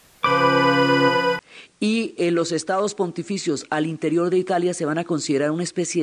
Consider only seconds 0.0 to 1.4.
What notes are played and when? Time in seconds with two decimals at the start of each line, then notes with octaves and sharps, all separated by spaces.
0.24 C#3 F3 B4 C5 B5 D6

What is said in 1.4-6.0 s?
y en los estados pontificios al interior de Italia se van a considerar una especie